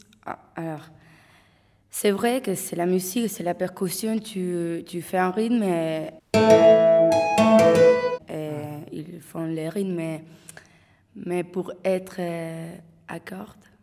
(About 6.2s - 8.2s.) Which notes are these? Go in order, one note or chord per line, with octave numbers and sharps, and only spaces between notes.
A3
E3
G#5
A3
E3
B4